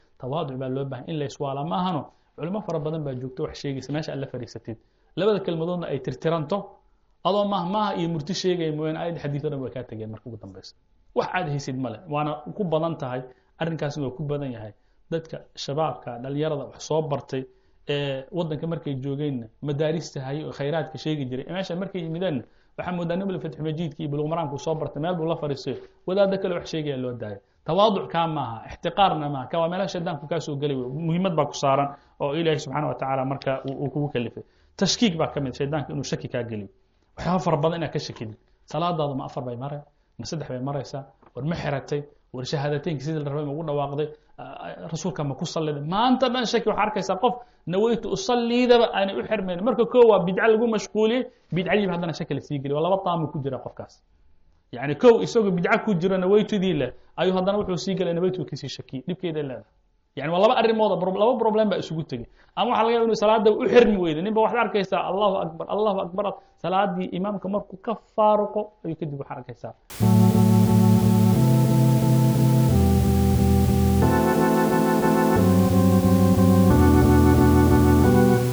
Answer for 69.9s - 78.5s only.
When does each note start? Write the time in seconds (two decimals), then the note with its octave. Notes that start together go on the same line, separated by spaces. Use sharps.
70.00 A2 F#3 A3
70.34 A2 F#3 A3
70.67 A2 F#3 A3
71.01 A2 F#3 A3
71.35 C3 E3 A3
71.68 C3 E3 A3
72.02 C3 E3 A3
72.35 C3 E3 A3
72.68 E2 B2 G3
73.02 E2 B2 G3
73.35 E2 B2 G3
73.68 E2 B2 G3
74.02 E3 A3 C4 F#4 A4
74.36 E3 A3 C4 F#4 A4
74.69 E3 A3 C4 F#4 A4
75.02 E3 A3 C4 F#4 A4
75.36 G2 F#3 C4
75.69 G2 F#3 C4
76.03 G2 F#3 C4
76.36 G2 F#3 C4
76.70 E2 B2 A3 D4 F#4
77.03 E2 B2 A3 D4 F#4
77.37 E2 B2 A3 D4 F#4
77.70 E2 B2 A3 D4 F#4
78.04 B2 G3 B3 F#4
78.37 B2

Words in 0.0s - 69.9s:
tawaaduc baa loo bahay in la iswaala maahano culimo fara badan baa joogto wax sheegaysa meesha aad la fadhiisatid. Labada kelmadoodna ay tirtiranto adoo mahmaha iyo murti sheegaya mooyaane ayad xadiid o dhan way kaa tegeen marka ugu dambaysa wax aad haysid male waana ku badan tahay arrinkaasna waa ku badan yahay. Dadka shabaabka dhalinyarada wax soo bartay ee waddanka markay joogeenna madaarista haye oo khayraadka sheegi jiray. Meesha markay yimideenna waxaa moodaa nibl fatxumajiidki iyo bulugmaraanku soo bartay meel buu la fariisayo wadaaddo kale wax sheegaya loo daayay. Tawaaduc kaa maaha ixtiqaarna maaha ka waa meelaha shaydaanku kaa soo gelay muhiimad baa ku saaran oo ilaahay subxaana wa tacaala marka uu kugu kalifay. Tashkiik baa ka mid shaydaanka inuu shaki kaa geliyo waxyaaba fara badan inaad ka shakidid salaadaadu ma afar bay mare ma saddex bay maraysaa war ma xiratay war shahaadateynka sidii la rabay ma ugu dhawaaqday rasuulka ma ku salliday maanta dhan shaki waxaa arkaysaa qof naweytu usalliidaba aanay u xirmayn marka koo waa bidca lagu mashquuliyey bidcadiiba haddana shaki la sii geliy waa laba taamu ku jira qofkaas. Yani kow isagoo bidca ku jiro naweytudii leh ayuu haddana wuxuu sii gelay naweytu ka sii shakiyey dhibkeeda leedahay yani waa laba arrimooda laba problem baa isugu tegey ama waxa laga yaba inu salaada u xirmi weyda ninba waxaad arkaysaa allahu akbar allahu akbar salaadii imaamka markuu ka faaruqo ayuu kadib waxaa arkaysaa